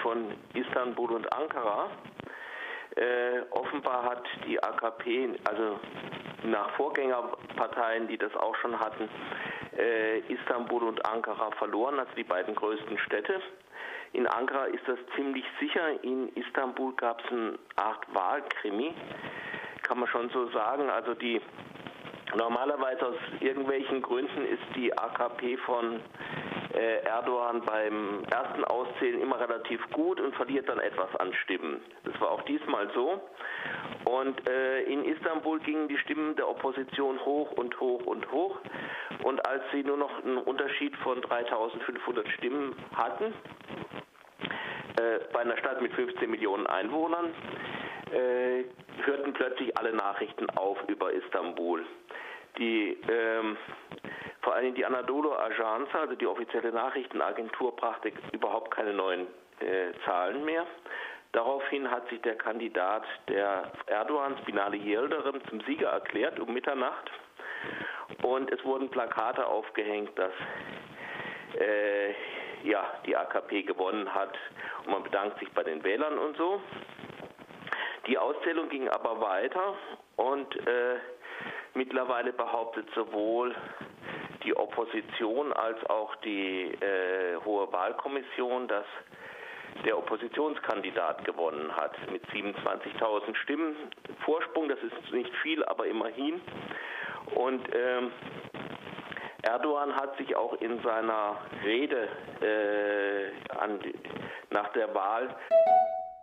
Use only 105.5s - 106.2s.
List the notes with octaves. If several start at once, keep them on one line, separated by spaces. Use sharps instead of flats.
E5
F#5